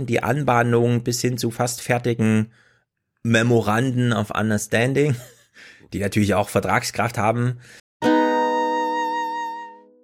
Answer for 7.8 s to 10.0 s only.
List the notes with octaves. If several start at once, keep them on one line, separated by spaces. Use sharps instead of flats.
G#3 B3 D#4 A#5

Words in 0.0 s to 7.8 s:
die Anbahnung bis hin zu fast fertigen Memoranden of Understanding, die natürlich auch Vertragskraft haben,